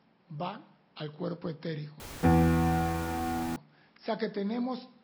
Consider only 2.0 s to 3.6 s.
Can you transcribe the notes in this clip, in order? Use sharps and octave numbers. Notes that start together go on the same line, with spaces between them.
E2 E3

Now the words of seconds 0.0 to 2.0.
van al cuerpo etérico.